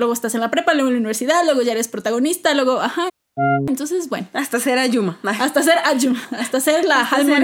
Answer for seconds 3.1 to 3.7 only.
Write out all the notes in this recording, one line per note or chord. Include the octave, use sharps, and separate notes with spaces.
C#3 F5